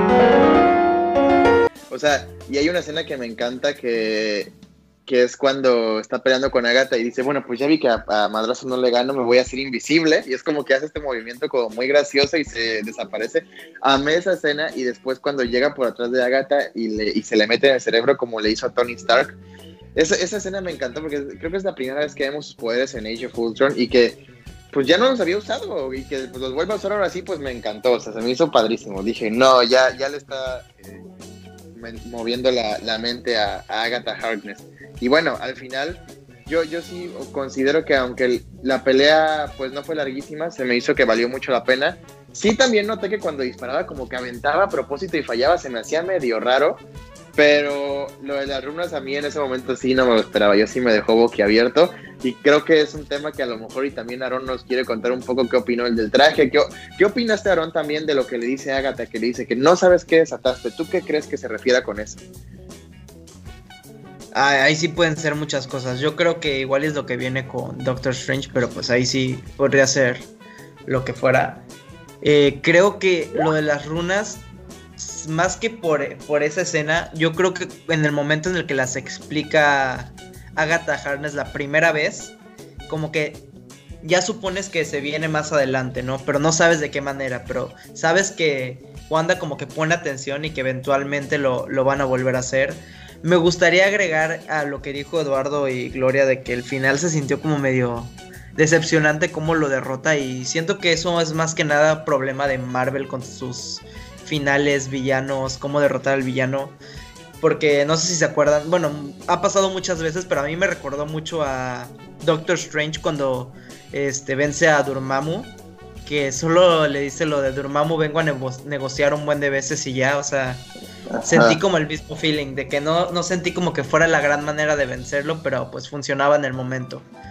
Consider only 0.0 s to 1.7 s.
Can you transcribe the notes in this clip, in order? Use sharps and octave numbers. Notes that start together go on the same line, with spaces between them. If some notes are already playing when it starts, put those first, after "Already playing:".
Already playing: F#3 G#3
B3
A#3
C#4
D#4
F4
C#4
F4
A#4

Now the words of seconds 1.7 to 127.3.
O sea, y hay una escena que me encanta que, que es cuando está peleando con Agatha y dice, bueno, pues ya vi que a, Madrazo no le gano, me voy a hacer invisible. Y es como que hace este movimiento como muy gracioso y se desaparece. Amé esa escena y después cuando llega por atrás de Agatha y, le, y se le mete en el cerebro como le hizo a Tony Stark, esa, esa escena me encantó porque creo que es la primera vez que vemos sus poderes en Age of Ultron y que pues ya no los había usado y que pues, los vuelva a usar ahora sí, pues me encantó, o sea, se me hizo padrísimo. Dije, no, ya, ya le está eh, moviendo la, la mente a, Agatha Harkness. Y bueno, al final, yo, yo sí considero que aunque la pelea pues no fue larguísima, se me hizo que valió mucho la pena. Sí también noté que cuando disparaba como que aventaba a propósito y fallaba, se me hacía medio raro, pero lo de las runas a mí en ese momento sí no me lo esperaba. Yo sí me dejó boquiabierto. Y creo que es un tema que a lo mejor y también Aaron nos quiere contar un poco qué opinó el del traje. ¿Qué, qué opinaste, Aaron, también de lo que le dice Agatha, que le dice que no sabes qué desataste? ¿Tú qué crees que se refiera con eso? ahí sí pueden ser muchas cosas. Yo creo que igual es lo que viene con Doctor Strange, pero pues ahí sí podría ser lo que fuera. Eh, creo que lo de las runas más que por, por esa escena, yo creo que en el momento en el que las explica Agatha Harness la primera vez, como que ya supones que se viene más adelante, ¿no? Pero no sabes de qué manera, pero sabes que Wanda como que pone atención y que eventualmente lo, lo van a volver a hacer. Me gustaría agregar a lo que dijo Eduardo y Gloria de que el final se sintió como medio decepcionante cómo lo derrota y siento que eso es más que nada problema de Marvel con sus finales, villanos, cómo derrotar al villano. Porque no sé si se acuerdan, bueno, ha pasado muchas veces, pero a mí me recordó mucho a Doctor Strange cuando este, vence a Durmamu, que solo le dice lo de Durmamu, vengo a negociar un buen de veces y ya, o sea, sentí como el mismo feeling, de que no, no sentí como que fuera la gran manera de vencerlo, pero pues funcionaba en el momento.